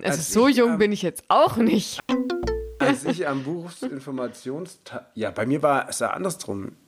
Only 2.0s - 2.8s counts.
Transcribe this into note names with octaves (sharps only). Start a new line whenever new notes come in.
B3 C4 B4
F4
A#1 A4